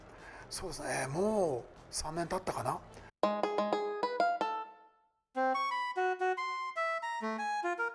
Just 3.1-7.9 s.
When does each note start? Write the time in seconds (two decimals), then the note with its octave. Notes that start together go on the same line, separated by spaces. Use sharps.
3.23 G#3
3.43 G#4
3.58 G#3
3.73 G#4
4.03 B4
4.20 F5
4.41 A4
5.36 C4
5.55 C#6
5.71 B5
5.97 F#4
6.20 F#4
6.38 C6
6.76 E5
7.03 A#5
7.22 A3
7.39 G#5
7.64 F4
7.78 A#4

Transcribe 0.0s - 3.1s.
そうですねもう3年経ったかな？